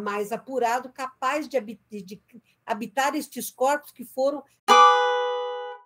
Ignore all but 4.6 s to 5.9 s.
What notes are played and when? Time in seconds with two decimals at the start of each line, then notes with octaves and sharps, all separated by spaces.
4.68 G#4 B4 D6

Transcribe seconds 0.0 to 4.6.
mais apurado, capaz de habitar estes corpos que foram